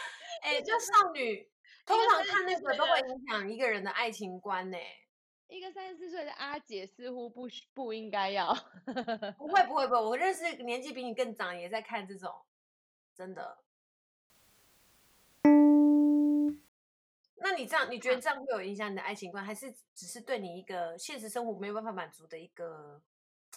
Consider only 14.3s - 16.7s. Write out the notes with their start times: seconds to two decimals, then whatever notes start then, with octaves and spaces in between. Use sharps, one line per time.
15.45 D4